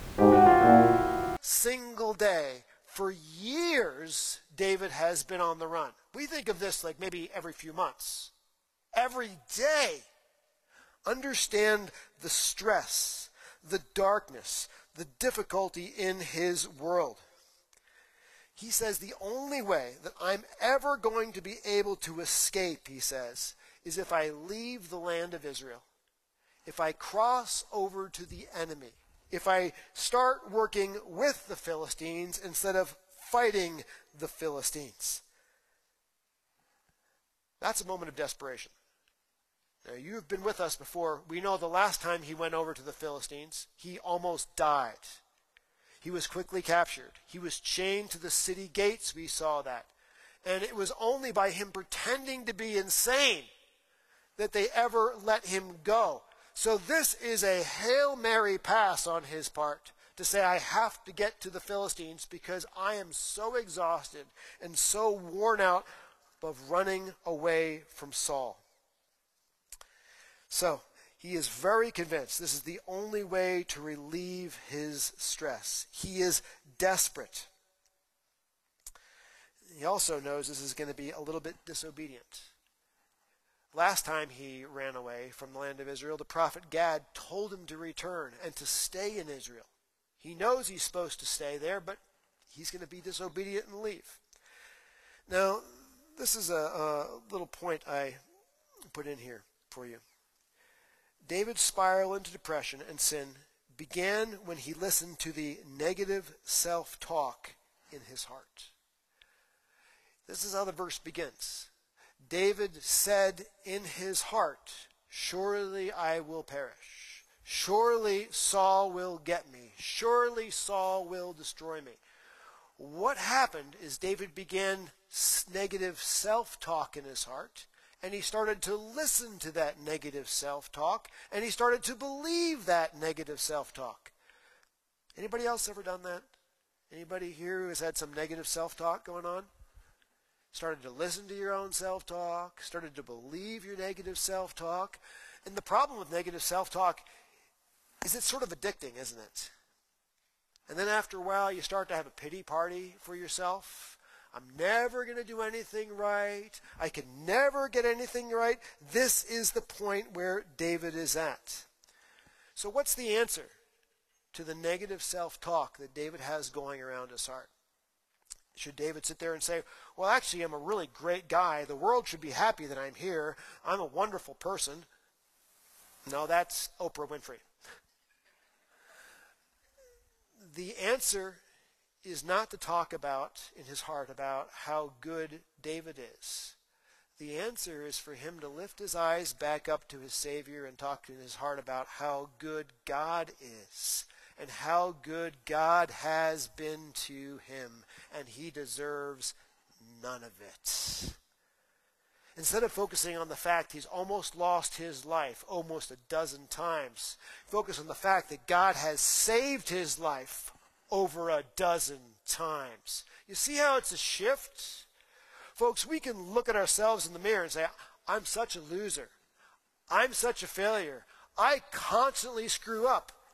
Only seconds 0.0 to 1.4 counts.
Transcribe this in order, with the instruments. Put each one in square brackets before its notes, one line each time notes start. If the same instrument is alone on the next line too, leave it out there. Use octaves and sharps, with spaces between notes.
[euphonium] G#2 [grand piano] G4
[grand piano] F#4
F4
[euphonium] A#2 [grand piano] E4 F#4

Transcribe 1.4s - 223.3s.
single day for years, David has been on the run. We think of this like maybe every few months. Every day. Understand the stress, the darkness, the difficulty in his world. He says the only way that I'm ever going to be able to escape, he says, is if I leave the land of Israel if I cross over to the enemy, if I start working with the Philistines instead of fighting the Philistines. That's a moment of desperation. Now, you've been with us before. We know the last time he went over to the Philistines, he almost died. He was quickly captured. He was chained to the city gates. We saw that. And it was only by him pretending to be insane that they ever let him go. So this is a Hail Mary pass on his part to say, I have to get to the Philistines because I am so exhausted and so worn out of running away from Saul. So he is very convinced this is the only way to relieve his stress. He is desperate. He also knows this is going to be a little bit disobedient. Last time he ran away from the land of Israel, the prophet Gad told him to return and to stay in Israel. He knows he's supposed to stay there, but he's going to be disobedient and leave. Now, this is a, a little point I put in here for you. David's spiral into depression and sin began when he listened to the negative self talk in his heart. This is how the verse begins. David said in his heart, Surely I will perish. Surely Saul will get me. Surely Saul will destroy me. What happened is David began negative self talk in his heart, and he started to listen to that negative self talk, and he started to believe that negative self talk. Anybody else ever done that? Anybody here who has had some negative self talk going on? Started to listen to your own self talk, started to believe your negative self talk. And the problem with negative self talk is it's sort of addicting, isn't it? And then after a while, you start to have a pity party for yourself. I'm never going to do anything right. I can never get anything right. This is the point where David is at. So, what's the answer to the negative self talk that David has going around his heart? Should David sit there and say, Well, actually, I'm a really great guy. The world should be happy that I'm here. I'm a wonderful person. No, that's Oprah Winfrey. the answer is not to talk about in his heart about how good David is. The answer is for him to lift his eyes back up to his Savior and talk in his heart about how good God is and how good God has been to him, and he deserves none of it. Instead of focusing on the fact he's almost lost his life almost a dozen times, focus on the fact that God has saved his life over a dozen times. You see how it's a shift? Folks, we can look at ourselves in the mirror and say, I'm such a loser. I'm such a failure. I constantly screw up.